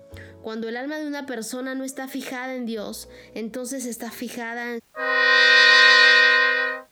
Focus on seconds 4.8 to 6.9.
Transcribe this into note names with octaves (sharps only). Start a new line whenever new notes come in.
C4 B4 C5 D#5